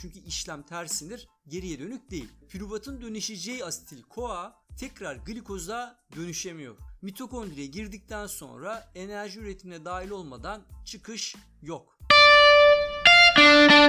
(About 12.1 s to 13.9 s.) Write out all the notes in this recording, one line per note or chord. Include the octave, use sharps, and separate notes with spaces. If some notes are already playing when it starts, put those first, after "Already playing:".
D5
F5
D4
D4